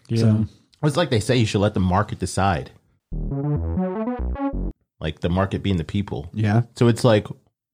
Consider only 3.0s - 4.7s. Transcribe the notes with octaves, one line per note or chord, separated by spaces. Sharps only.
D#1
C#3
D3
E2
F#3
A3
B3
B1
C#4
F#1